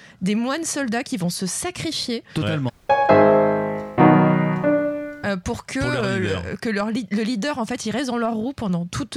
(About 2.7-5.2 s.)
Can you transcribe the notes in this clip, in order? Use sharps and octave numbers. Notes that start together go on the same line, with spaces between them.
C#5 G#5
G#1 G#3 C5 E5 G#5
B2 D#3 F#3
D4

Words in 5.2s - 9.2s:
euh, pour que, Pour leur euh, leader. le, que leur li- le leader en fait il reste dans leur roue pendant toute,